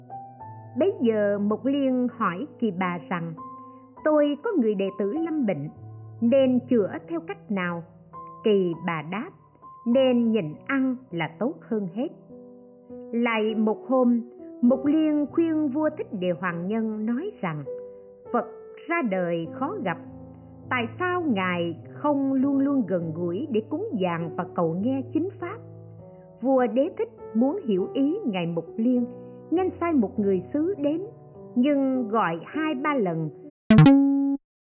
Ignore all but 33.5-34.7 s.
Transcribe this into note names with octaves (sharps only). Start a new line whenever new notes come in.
A3
D#3
C#4